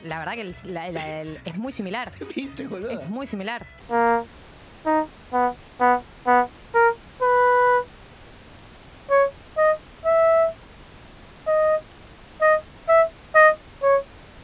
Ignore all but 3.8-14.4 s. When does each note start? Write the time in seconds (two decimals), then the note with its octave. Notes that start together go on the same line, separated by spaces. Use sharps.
3.91 A#3
4.86 D#4
5.33 B3
5.80 B3
6.27 B3
6.74 A#4
7.21 B4
9.10 C#5
9.57 D#5
10.05 E5
11.47 D#5
12.41 D#5
12.88 E5
13.35 D#5
13.82 C#5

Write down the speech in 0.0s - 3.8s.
La verdad que el- la- la- el- es muy similar. ¿Viste, boludo? Es muy similar.